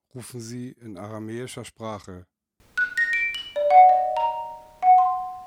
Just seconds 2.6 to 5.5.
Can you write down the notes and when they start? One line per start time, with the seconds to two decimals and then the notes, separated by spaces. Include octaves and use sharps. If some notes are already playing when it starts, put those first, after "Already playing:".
2.78 F#6
2.97 A#6
3.13 D7
3.35 F#7
3.56 D5
3.70 F#5
3.89 D#5
4.17 A#5
4.82 F#5
4.98 C6